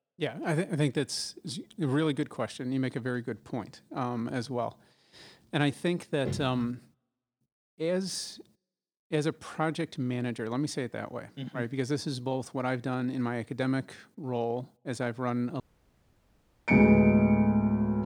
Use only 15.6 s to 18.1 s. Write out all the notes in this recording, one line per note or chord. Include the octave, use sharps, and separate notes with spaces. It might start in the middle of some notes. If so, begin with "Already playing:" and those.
D2 A2 G#3 B3 C#7 D7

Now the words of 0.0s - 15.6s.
Yeah, I, th- I think that's a really good question. You make a very good point um, as well. And I think that um, as as a project manager, let me say it that way, Mhm. right? Because this is both what I've done in my academic role as I've run a